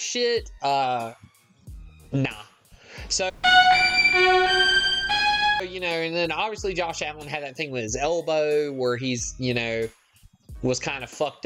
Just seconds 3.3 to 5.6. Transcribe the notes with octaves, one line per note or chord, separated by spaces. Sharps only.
F#5
D7
F#4
G6
G#5